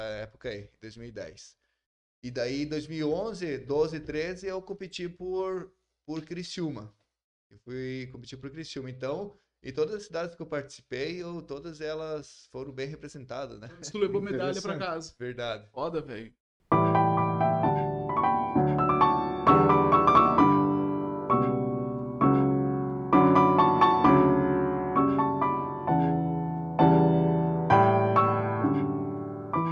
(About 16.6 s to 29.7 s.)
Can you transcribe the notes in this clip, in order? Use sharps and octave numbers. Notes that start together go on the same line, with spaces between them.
A2 E3 G3 B5 D6
G5 B5
B5 D6
E5 G5
D2 D3 G3 F#5 A5
B5
C#6
G5 B5
D2 D3 F#3
E6
D6
A5 C#6
E2 D3 G3 C#6 E6
B5 D6
C#6 E6
D6
C#6 E6
G2 D3 G3 B5 D6
C#2 B2 G3 C#6 E6
C#2 C#3 F#3 C#6 E6
F#2 D3 F#3 B5 D6
B5 D6
A5 C#6
A5 C#6
D2 C#3 F#3 B5 D6
F#2 C#3 G3 C#6 E6
A5 C#6
B5 D6
E2 C#3 E3 F#5 A5
E2 C#3 E3 G3 F#5 A5
A2 G3 G5 B5
C#6 E6
F#2 D3 G3
E3 B5 D6